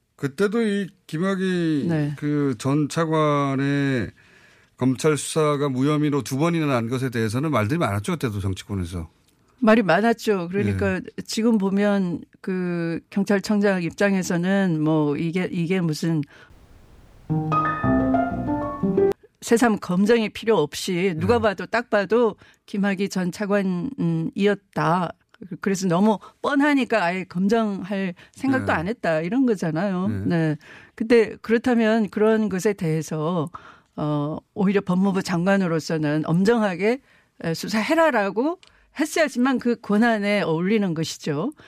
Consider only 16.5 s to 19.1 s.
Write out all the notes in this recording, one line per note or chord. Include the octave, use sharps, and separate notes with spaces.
D#3
D#6
A6
C2
C4
F5
B1
D4
C#6
G3
G4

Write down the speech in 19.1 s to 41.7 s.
새삼 검증이 필요 없이 누가 네. 봐도 딱 봐도 김학의 전 차관이었다. 그래서 너무 뻔하니까 아예 검증할 생각도 네. 안 했다 이런 거잖아요. 네. 네. 근데 그렇다면 그런 것에 대해서 어 오히려 법무부 장관으로서는 엄정하게 수사해라라고 했어야지만 그 권한에 어울리는 것이죠.